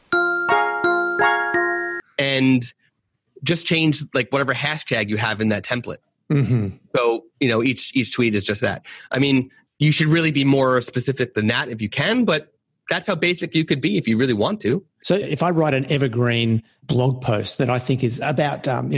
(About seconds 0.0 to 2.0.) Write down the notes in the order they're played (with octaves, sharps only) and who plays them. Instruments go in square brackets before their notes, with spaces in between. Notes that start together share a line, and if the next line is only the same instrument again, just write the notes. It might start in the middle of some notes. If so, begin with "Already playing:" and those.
[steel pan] F4 [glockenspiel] F6
[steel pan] G#4 F5 A#5 C#6
[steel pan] F4 [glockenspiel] F6
[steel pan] G#4 F5 A#5 C#6 [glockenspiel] G#6
[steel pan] F4 [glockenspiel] A#6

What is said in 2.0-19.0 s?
and just change like whatever hashtag you have in that template. Mm-hmm. So, you know, each, each tweet is just that. I mean, you should really be more specific than that if you can, but that's how basic you could be if you really want to. So if I write an evergreen blog post that I think is about, um, you